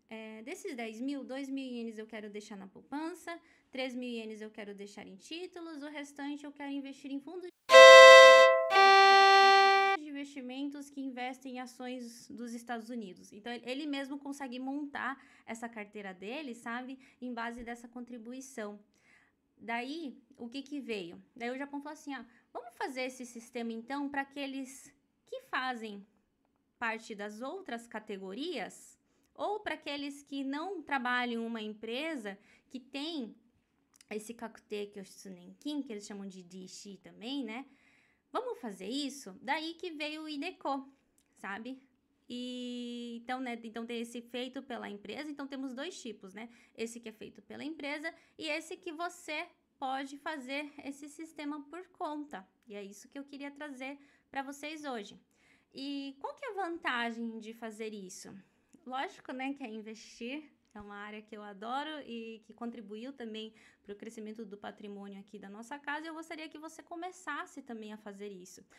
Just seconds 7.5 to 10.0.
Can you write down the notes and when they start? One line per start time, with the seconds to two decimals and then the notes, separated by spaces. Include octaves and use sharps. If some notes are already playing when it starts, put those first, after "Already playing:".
7.70 C5 E5
8.72 G4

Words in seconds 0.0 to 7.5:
é, desses 10 mil, 2 mil ienes eu quero deixar na poupança, 3 mil ienes eu quero deixar em títulos, o restante eu quero investir em fundos